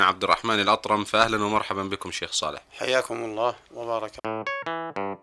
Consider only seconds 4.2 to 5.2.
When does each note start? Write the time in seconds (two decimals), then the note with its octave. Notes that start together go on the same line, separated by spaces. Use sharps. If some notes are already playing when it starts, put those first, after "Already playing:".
4.25 A2
4.47 C#5
4.66 E3
4.96 G2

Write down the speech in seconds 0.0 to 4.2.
عبد الرحمن الاطرم فاهلا ومرحبا بكم شيخ صالح. حياكم الله وبارك